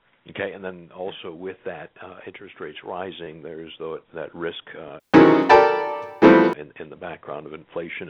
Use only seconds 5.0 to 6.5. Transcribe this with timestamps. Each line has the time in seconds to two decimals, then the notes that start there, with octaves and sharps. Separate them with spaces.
5.14 C3 D#3 E3 F#3 C#4 G#4
5.49 A4 A#4 D5 G5 A5 B5
6.22 E3 F3 G3 A3 B3 C4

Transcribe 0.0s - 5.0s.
Okay, and then also with that uh, interest rates rising, there's the, that risk uh,